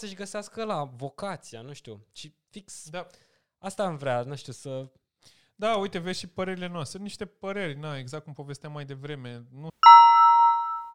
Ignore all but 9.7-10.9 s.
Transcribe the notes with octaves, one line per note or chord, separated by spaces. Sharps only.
A#5 E6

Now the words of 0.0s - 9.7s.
să-și găsească la vocația, nu știu. Și fix Da. Asta am vrea, nu știu, să... Da, uite, vezi și părerile noastre. Sunt niște păreri, na, exact cum povesteam mai devreme. Nu